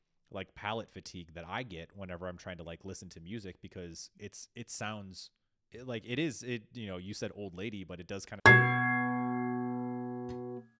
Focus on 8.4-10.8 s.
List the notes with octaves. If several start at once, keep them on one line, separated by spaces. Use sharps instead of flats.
B2 G#6 C7